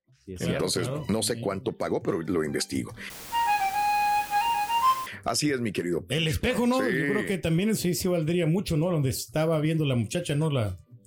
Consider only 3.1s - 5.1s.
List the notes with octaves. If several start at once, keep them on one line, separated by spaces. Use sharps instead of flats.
A#5
G#5
G5
G#5
G#5
A#5
G#5
A#5
C6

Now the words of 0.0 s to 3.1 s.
Sí, es cierto. Entonces, claro. no sé cuánto pagó, pero lo investigo.